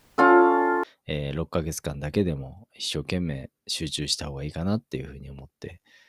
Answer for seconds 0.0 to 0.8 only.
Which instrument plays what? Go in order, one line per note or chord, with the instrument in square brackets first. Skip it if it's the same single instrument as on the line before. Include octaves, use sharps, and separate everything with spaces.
[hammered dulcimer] C#4 F4 A4